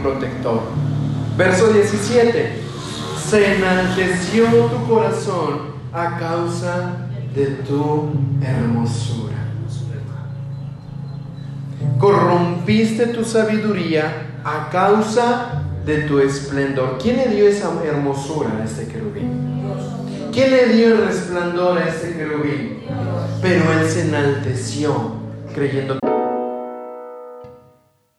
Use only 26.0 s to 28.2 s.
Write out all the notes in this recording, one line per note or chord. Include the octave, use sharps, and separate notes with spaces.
B3 D#4 F#4 A4